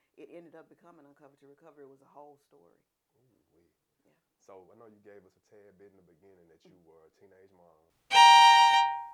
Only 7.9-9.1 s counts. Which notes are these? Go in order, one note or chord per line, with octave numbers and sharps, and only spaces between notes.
G5 A#5